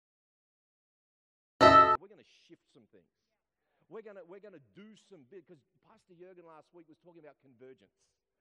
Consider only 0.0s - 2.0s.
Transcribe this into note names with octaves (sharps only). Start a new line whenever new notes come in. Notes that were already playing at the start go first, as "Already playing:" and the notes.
F#4 A4 D#5 E5 E6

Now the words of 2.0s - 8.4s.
We're going to shift some things. We're going to, we're going to do some bit, because Pastor Jurgen last week was talking about convergence.